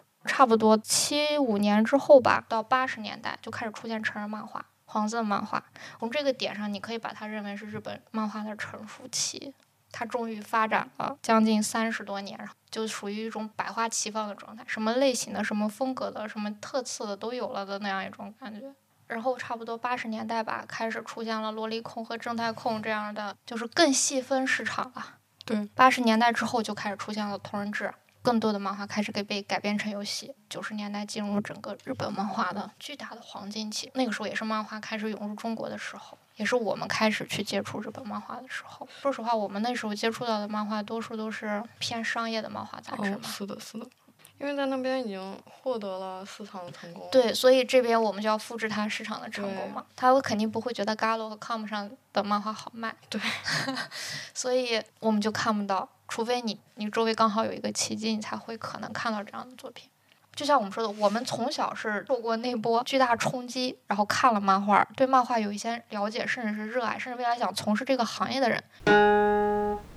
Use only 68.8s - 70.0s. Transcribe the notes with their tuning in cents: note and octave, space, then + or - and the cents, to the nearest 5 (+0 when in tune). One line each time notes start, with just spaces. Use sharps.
G#3 +0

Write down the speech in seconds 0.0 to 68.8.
差不多七五年之后吧，到八十年代就开始出现成人漫画、黄色漫画。从这个点上，你可以把它认为是日本漫画的成熟期。它终于发展了将近三十多年，就属于一种百花齐放的状态，什么类型的、什么风格的、什么特色的都有了的那样一种感觉。然后差不多八十年代吧，开始出现了萝莉控和正太控这样的，就是更细分市场了。对，八十年代之后就开始出现了同人志。更多的漫画开始给被改编成游戏。九十年代进入整个日本漫画的巨大的黄金期，那个时候也是漫画开始涌入中国的时候，也是我们开始去接触日本漫画的时候。说实话，我们那时候接触到的漫画多数都是偏商业的漫画杂志嘛。是的，是的。因为在那边已经获得了市场的成功。对，所以这边我们就要复制它市场的成功嘛。他肯定不会觉得 Gallo 和 Com 上的漫画好卖。对，所以我们就看不到。除非你你周围刚好有一个契机，你才会可能看到这样的作品。就像我们说的，我们从小是受过那波巨大冲击，然后看了漫画，对漫画有一些了解，甚至是热爱，甚至未来想从事这个行业的人，